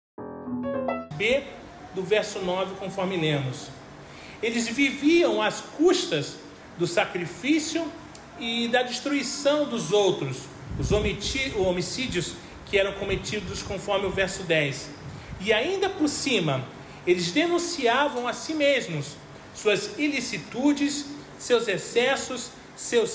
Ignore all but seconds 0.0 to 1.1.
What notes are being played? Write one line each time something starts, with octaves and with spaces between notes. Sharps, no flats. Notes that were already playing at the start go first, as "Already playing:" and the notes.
E1
E2 B2
C#5
E2 C5
E5